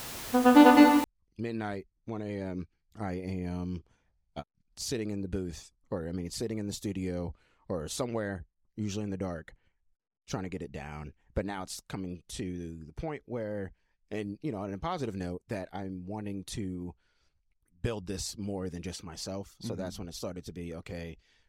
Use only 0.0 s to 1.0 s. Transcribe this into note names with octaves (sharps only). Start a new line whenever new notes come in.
B3
B3
D4
B3
D4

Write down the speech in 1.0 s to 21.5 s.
midnight, 1 a.m., I am uh, sitting in the booth, or I mean, sitting in the studio or somewhere, usually in the dark, trying to get it down. But now it's coming to the point where and you know on a positive note that i'm wanting to build this more than just myself so Mhm. that's when it started to be okay